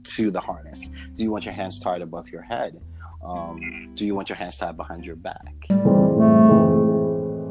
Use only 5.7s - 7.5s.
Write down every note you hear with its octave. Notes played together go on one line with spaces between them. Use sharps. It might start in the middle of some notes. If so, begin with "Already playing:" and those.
Already playing: A2 G3
E3 G#3 C4 D#4
A2 A3
E3 G#3 C4 D#4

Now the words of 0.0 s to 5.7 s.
to the harness? Do you want your hands tied above your head? Um, do you want your hands tied behind your back?